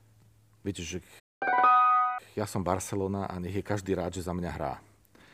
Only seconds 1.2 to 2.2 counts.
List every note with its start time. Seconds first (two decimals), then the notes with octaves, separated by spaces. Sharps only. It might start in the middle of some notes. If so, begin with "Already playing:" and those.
1.42 G5
1.47 F#5
1.53 B5
1.58 F#5
1.63 D#6